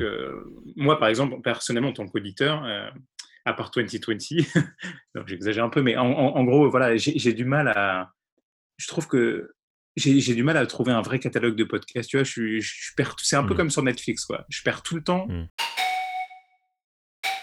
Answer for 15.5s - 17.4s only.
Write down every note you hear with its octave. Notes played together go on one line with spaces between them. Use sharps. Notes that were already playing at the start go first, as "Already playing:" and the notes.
A#5
F#5
G5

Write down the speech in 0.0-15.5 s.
que moi, par exemple, personnellement, en tant qu'auditeur, euh, à part 2020, donc j'exagère un peu, mais en, en, gros, voilà, j'ai, du mal à. Je trouve que j'ai, du mal à trouver un vrai catalogue de podcasts. Tu vois, je, je, perds. C'est un peu mm. comme sur Netflix, quoi. Je perds tout le temps, mm.